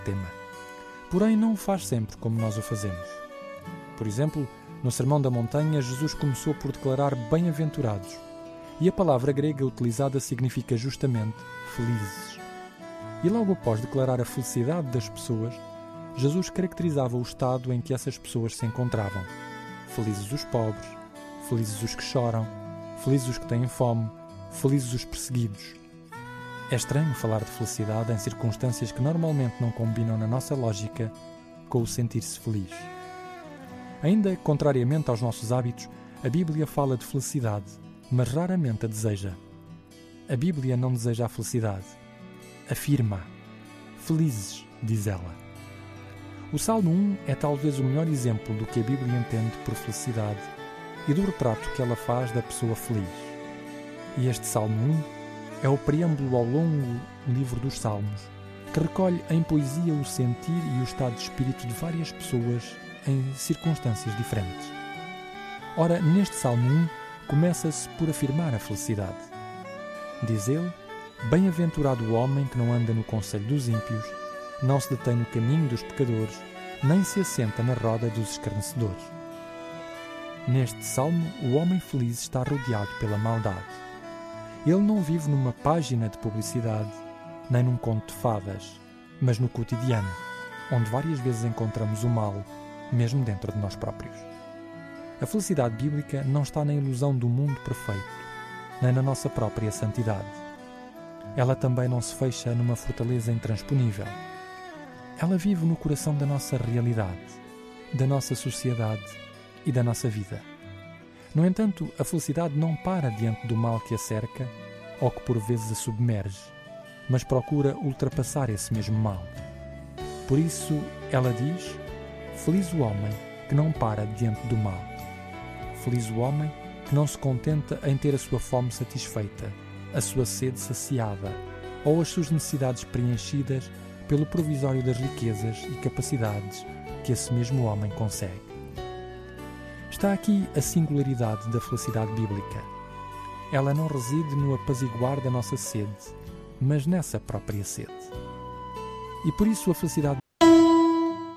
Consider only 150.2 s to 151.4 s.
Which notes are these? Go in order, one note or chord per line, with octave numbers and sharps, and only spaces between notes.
E4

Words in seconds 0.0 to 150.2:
tema. Porém, não o faz sempre como nós o fazemos. Por exemplo, no Sermão da Montanha, Jesus começou por declarar bem-aventurados, e a palavra grega utilizada significa justamente felizes. E logo após declarar a felicidade das pessoas, Jesus caracterizava o estado em que essas pessoas se encontravam. Felizes os pobres, felizes os que choram, felizes os que têm fome, felizes os perseguidos. É estranho falar de felicidade em circunstâncias que normalmente não combinam na nossa lógica com o sentir-se feliz. Ainda contrariamente aos nossos hábitos, a Bíblia fala de felicidade, mas raramente a deseja. A Bíblia não deseja a felicidade, afirma. Felizes, diz ela. O Salmo 1 é talvez o melhor exemplo do que a Bíblia entende por felicidade e do retrato que ela faz da pessoa feliz. E este Salmo 1 é o preâmbulo ao longo livro dos Salmos, que recolhe em poesia o sentir e o estado de espírito de várias pessoas em circunstâncias diferentes. Ora, neste Salmo 1 começa-se por afirmar a felicidade. Diz ele: Bem-aventurado o homem que não anda no conselho dos ímpios, não se detém no caminho dos pecadores, nem se assenta na roda dos escarnecedores. Neste salmo, o homem feliz está rodeado pela maldade. Ele não vive numa página de publicidade, nem num conto de fadas, mas no cotidiano, onde várias vezes encontramos o mal, mesmo dentro de nós próprios. A felicidade bíblica não está na ilusão do mundo perfeito, nem na nossa própria santidade. Ela também não se fecha numa fortaleza intransponível. Ela vive no coração da nossa realidade, da nossa sociedade e da nossa vida. No entanto, a felicidade não para diante do mal que a cerca ou que por vezes a submerge, mas procura ultrapassar esse mesmo mal. Por isso, ela diz: Feliz o homem que não para diante do mal. Feliz o homem que não se contenta em ter a sua fome satisfeita, a sua sede saciada ou as suas necessidades preenchidas pelo provisório das riquezas e capacidades que esse mesmo homem consegue. Está aqui a singularidade da felicidade bíblica. Ela não reside no apaziguar da nossa sede, mas nessa própria sede. E por isso a felicidade